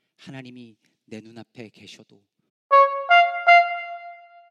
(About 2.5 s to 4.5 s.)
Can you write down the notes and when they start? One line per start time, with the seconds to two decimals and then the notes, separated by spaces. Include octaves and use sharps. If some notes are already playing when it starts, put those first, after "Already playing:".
2.72 C#5
3.10 F5
3.47 F5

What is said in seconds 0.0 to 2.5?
하나님이 내 눈앞에 계셔도